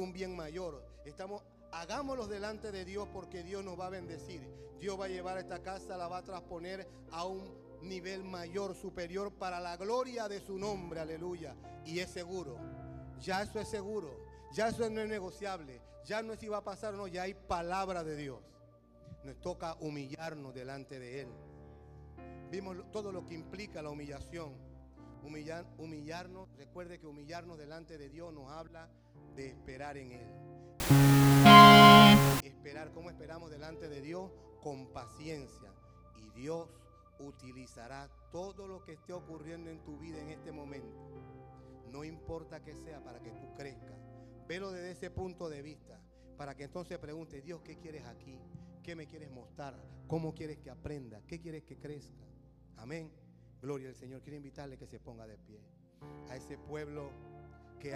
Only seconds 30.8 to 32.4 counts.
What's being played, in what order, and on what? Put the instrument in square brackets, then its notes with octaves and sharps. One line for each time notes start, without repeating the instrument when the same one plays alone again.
[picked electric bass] C#3
[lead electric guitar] G#3 [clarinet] F5 [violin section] C6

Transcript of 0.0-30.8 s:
un bien mayor. Estamos, hagámoslo delante de Dios porque Dios nos va a bendecir. Dios va a llevar esta casa, la va a transponer a un nivel mayor, superior para la gloria de su nombre, aleluya. Y es seguro, ya eso es seguro, ya eso no es negociable, ya no es si va a pasar o no, ya hay palabra de Dios. Nos toca humillarnos delante de Él. Vimos todo lo que implica la humillación Humillar, humillarnos, recuerde que humillarnos delante de Dios nos habla de esperar en Él.